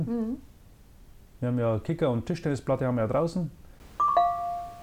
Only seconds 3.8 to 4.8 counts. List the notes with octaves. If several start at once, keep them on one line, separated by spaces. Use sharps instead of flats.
D6
C#6
F5